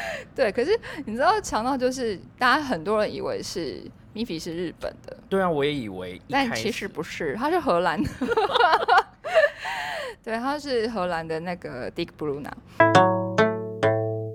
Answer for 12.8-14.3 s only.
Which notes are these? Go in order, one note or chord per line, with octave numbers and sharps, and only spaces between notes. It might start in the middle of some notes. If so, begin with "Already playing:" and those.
Already playing: A2 E4
F#3
A3
A2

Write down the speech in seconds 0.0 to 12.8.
对，可是你知道强到就是大家很多人以为是米菲是日本的，对啊，我也以为，但其实不是，他是荷兰。对，他是荷兰的那个 Dick Bruna，